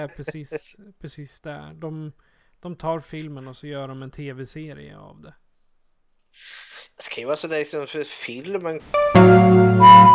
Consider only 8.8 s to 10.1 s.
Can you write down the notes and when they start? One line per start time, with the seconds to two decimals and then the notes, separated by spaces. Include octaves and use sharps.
8.94 D5
9.15 A2 F#3 F5
9.81 B5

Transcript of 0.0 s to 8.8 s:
är precis, precis där. De, de tar filmen och så gör de en tv-serie av det. Det ska ju vara sådär liksom, för filmen